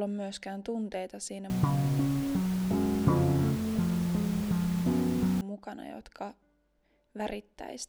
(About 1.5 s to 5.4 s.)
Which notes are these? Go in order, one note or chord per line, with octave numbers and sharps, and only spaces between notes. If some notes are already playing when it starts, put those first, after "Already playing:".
Already playing: B2 F#3
C#3
C#4
F#3
F#2 G#3
F2 C#3
A3
F3
G#3
F3
F#2 B3
F#3